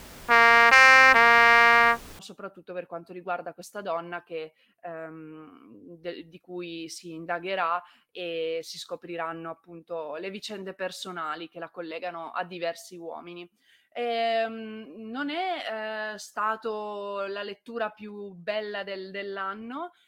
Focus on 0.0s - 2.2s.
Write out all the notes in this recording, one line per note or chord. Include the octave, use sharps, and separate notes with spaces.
A#3
C4
A#3